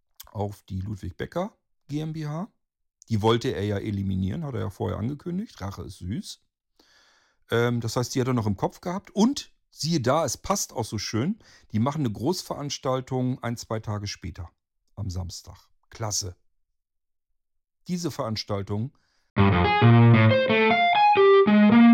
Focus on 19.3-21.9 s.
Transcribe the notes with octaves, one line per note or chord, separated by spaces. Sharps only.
G2
F2
G#4
A#2
A2
C5
A3
F5
G#5
G4
G#3
A#3